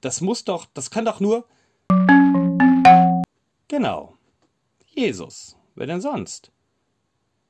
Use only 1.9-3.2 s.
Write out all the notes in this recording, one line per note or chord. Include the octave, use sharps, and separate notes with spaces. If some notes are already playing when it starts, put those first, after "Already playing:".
Already playing: F#3
C#4
F3
C4
F3 F#5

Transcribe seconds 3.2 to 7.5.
Genau. Jesus. Wer denn sonst?